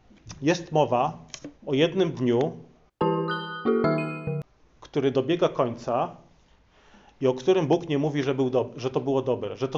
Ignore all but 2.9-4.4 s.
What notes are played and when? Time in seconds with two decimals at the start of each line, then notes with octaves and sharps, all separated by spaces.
3.01 E3 E4 G4 B4 A5
3.28 D#6 F#6 G7
3.65 A#3 F4 G4 A4
3.84 D#3 D#4 E5 E6 F6
3.98 D#7
4.27 D3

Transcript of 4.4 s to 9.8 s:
który dobiega końca i o którym Bóg nie mówi, że, był do, że to było dobre, że to,